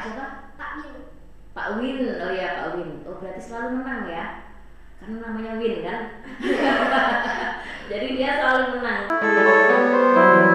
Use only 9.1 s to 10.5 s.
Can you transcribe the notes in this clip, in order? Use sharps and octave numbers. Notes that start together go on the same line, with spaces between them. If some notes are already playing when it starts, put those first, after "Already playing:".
Already playing: A3 E4
G#3 A4
G3
C#5
G#3
G3 B3
C5
F#3 E4
E3